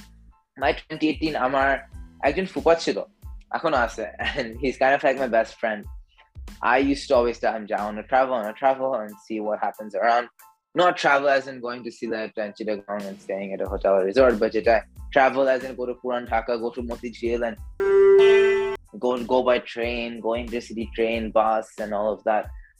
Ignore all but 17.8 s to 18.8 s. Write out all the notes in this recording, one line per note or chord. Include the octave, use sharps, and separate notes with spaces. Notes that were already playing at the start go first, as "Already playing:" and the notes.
Already playing: G3
A3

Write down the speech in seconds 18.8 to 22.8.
go go by train, go intercity train, bus, and all of that.